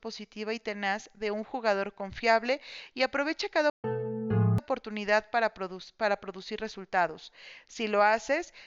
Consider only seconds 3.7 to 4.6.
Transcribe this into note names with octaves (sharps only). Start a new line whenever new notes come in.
B2 A3 A4
A2 F3 G#3 G#4